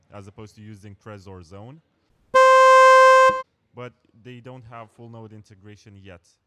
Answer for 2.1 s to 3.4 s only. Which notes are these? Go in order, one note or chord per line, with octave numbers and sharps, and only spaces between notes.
C5